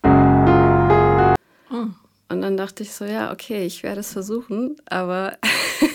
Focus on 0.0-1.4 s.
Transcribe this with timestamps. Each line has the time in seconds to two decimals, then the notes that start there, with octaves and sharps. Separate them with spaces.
0.04 F#1 F#2 C#3 G#3 F#4
0.47 F4
0.90 G#4
1.18 F#4